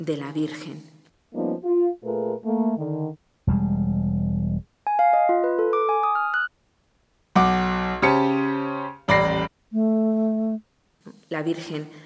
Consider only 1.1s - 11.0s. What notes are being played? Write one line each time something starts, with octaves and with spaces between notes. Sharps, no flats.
F3 G3 A#3 B3 C#4 D#4
F4
A#2 A3 F4 G#4 A#4 B4
A3 A#3
D3 D#3
E1 G3 G#3
G#5
F5
D#5
F4
B4
A4
D6
G#5
D#6
F6
F#6
B1 F#5 D6
C#3 C#4 G4 C5 A5 C#7
D#1 A1 D5 B5 A#6 C7
A3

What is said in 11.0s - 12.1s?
La Virgen,